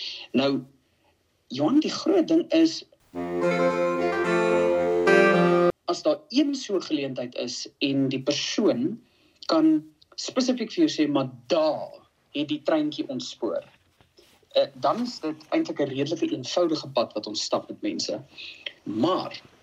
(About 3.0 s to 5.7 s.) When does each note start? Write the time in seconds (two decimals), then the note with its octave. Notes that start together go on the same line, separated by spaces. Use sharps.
3.15 F2
3.42 F3 C5
3.51 A4
3.58 C4 C5
3.70 F3
3.97 F2 F4
4.11 G4
4.24 F3 A3 A4
4.51 F2
4.79 F2
5.05 F3 G3 G4
5.33 F3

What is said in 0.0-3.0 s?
Nou Johan die groot ding is